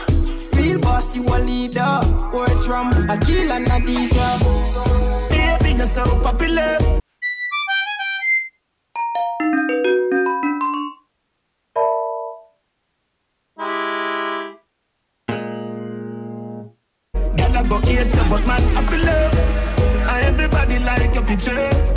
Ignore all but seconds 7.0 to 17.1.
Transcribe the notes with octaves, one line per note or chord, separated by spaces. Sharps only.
B6
D6
G5
G#5
G5
C7
A#5
F5
D#4
C#4
B4
F#4
C#4
B5
D4
C6
C#6
A#4 D5 E5 A5 B5
G#3 E4 G4
A#2 G#3